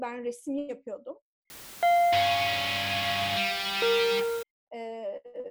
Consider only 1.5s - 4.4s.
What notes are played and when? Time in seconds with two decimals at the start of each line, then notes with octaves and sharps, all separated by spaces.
1.83 F5
2.13 G2 C#4
3.37 G3
3.82 A#4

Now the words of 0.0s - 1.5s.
Ben resim yapıyordum.